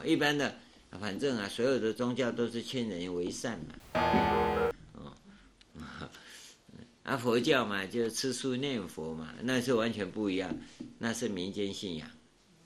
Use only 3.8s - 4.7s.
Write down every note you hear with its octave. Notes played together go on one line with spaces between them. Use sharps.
E2 A#2 D#5 A5
C#2 F#5 C#7
F#4 G#4 A#4
A#4 B4 A#5